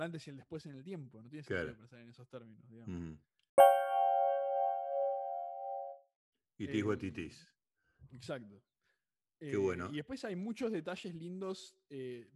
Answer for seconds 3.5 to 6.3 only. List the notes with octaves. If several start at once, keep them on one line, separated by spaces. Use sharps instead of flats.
C#5 F5 G5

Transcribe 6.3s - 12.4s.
Itis Eh, guatitis. Exacto. Qué Eh, bueno. Y después hay muchos detalles lindos, eh,